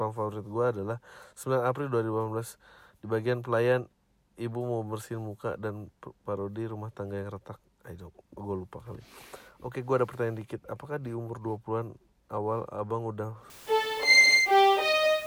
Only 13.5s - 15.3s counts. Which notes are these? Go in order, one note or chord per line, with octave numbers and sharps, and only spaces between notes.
A4
C7
G4
D#5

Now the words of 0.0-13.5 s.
favorit gue adalah 9 April 2018 Di bagian pelayan ibu mau bersihin muka dan parodi rumah tangga yang retak. Ayo gue lupa kali. Oke gue ada pertanyaan dikit. Apakah di umur 20-an awal abang udah